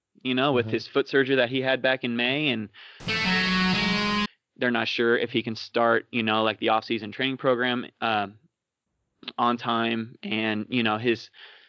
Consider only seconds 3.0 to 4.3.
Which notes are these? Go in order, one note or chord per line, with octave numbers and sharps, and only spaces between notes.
A3
F#3
G#3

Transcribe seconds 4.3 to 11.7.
they're not sure if he can start, you know, like the offseason training program um, on time, and you know his